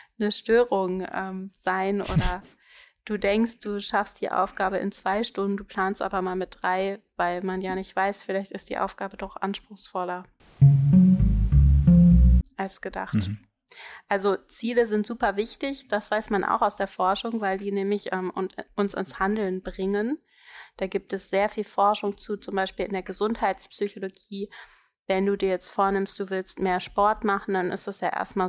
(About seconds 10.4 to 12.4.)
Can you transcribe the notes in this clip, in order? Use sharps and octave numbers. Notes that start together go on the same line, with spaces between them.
C#3
F#3
G#1
C#2
F3
B1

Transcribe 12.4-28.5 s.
als gedacht. Mhm. Also Ziele sind super wichtig, das weiß man auch aus der Forschung, weil die nämlich ähm, und, uns ins Handeln bringen. Da gibt es sehr viel Forschung zu, zum Beispiel in der Gesundheitspsychologie. Wenn du dir jetzt vornimmst, du willst mehr Sport machen, dann ist das ja erstmal